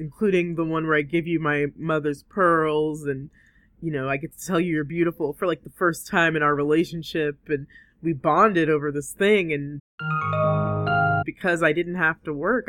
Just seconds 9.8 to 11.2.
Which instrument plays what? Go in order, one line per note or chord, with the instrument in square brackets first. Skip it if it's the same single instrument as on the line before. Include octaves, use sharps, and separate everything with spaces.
[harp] D#3 [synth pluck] F6
[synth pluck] D#6
[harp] G#2 [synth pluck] C#6
[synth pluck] D#5 D#6
[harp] G#1
G#2
[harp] C3 [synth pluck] F5 F6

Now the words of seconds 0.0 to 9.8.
including the one where I give you my mother's pearls and you know, I get to tell you you're beautiful for like the first time in our relationship and we bonded over this thing and